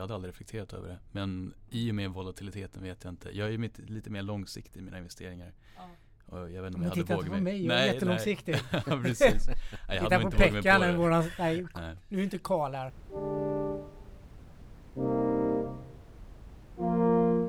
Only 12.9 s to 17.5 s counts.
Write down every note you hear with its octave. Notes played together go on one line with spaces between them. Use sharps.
D3 G#3 D4 G4
C3 G3 A#3 D#4
F3 A#3 F4